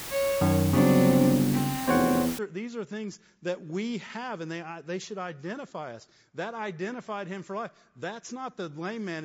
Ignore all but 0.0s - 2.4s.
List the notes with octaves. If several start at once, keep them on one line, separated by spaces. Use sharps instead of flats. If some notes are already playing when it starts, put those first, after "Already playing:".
C#5
F#2 D#3
G1 C#3 F#3 C4 D4
C4
F1 E2 C5 C#5 F#5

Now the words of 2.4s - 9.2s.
are, these are things that we have, and they, they should identify us. That identified him for life. That's not the lame man